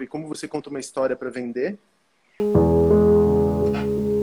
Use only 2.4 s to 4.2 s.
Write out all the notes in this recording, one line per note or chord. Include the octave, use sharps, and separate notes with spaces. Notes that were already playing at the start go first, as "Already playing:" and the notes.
Already playing: G#3
E2
G#3
C#3
G#3
G#3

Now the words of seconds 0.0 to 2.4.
e como você conta uma história para vender.